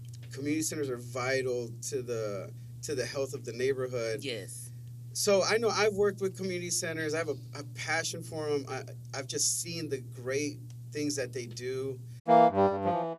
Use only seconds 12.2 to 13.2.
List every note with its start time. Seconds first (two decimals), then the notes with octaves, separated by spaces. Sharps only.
12.28 E3 A#3
12.49 G2
12.56 G3
12.71 G2
12.85 F3
12.92 E3